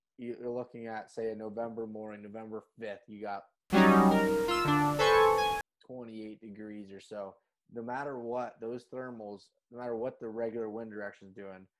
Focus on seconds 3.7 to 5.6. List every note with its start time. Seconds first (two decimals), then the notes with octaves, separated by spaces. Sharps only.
3.72 F#3 G3 C#4 D#4
4.11 A#4
4.48 F4 E6
4.64 D3 D4
4.99 A4 B4 C5 G#5 C#6
5.38 G#5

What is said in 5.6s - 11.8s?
28 degrees or so. No matter what, those thermals, no matter what the regular wind direction is doing,